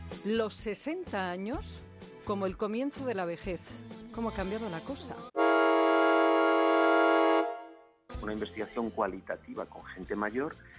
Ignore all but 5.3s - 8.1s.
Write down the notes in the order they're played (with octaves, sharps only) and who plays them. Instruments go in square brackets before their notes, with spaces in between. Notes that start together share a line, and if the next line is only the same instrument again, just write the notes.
[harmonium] E4 G#4 A#4 C#5 F5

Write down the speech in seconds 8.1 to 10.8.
Una investigación cualitativa con gente mayor